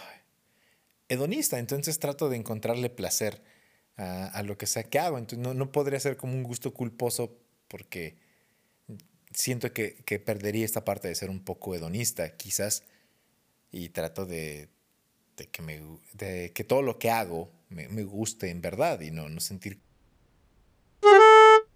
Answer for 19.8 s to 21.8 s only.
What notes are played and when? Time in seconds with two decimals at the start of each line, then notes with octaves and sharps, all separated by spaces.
21.05 G#4
21.11 G4
21.18 A4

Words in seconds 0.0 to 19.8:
hedonista, entonces trato de encontrarle placer a, lo que sea que hago, entonces no, no, podría ser como un gusto culposo porque siento que, que, perdería esta parte de ser un poco hedonista, quizás, y trato de, de que, me, de que todo lo que hago me, me guste en verdad y no, no sentir